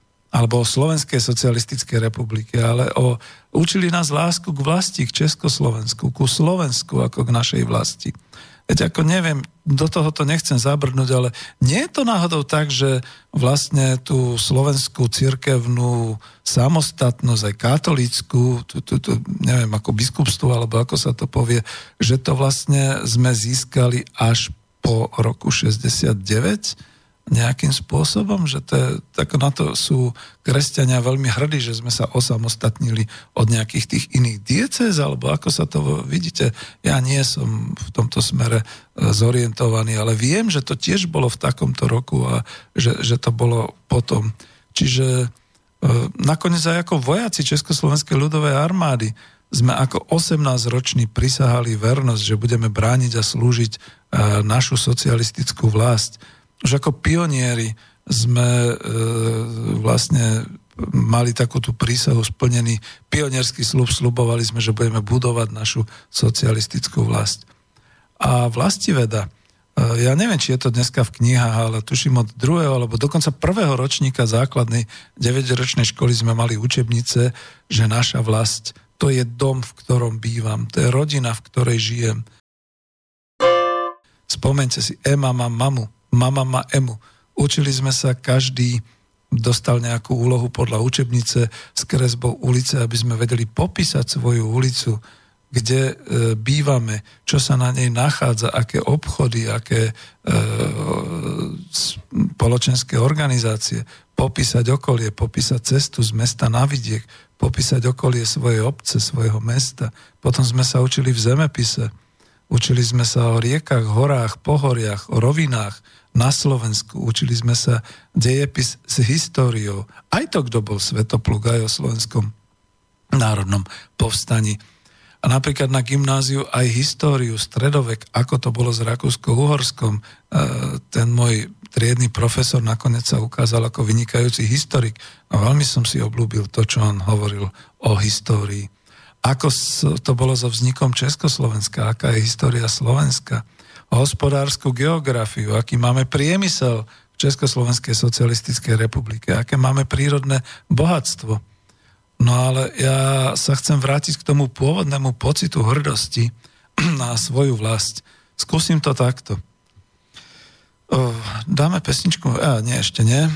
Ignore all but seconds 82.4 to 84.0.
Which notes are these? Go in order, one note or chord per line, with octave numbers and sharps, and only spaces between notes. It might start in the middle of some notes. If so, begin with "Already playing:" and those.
F4 C5 D5